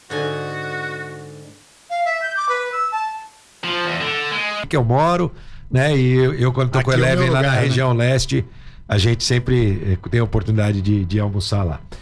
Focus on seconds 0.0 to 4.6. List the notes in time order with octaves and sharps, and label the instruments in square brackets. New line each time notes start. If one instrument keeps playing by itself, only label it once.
[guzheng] G#2 D3 G#5 [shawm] F#4
[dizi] F5
E5
G6
D6
B4
E6
A5
[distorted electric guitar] F3
E2
D3
G#3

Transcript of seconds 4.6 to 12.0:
que eu moro, né? E eu, eu quando tô Aqui com o é Eleven é lá lugar, na né? região leste, a gente sempre eh, tem a oportunidade de, de almoçar lá.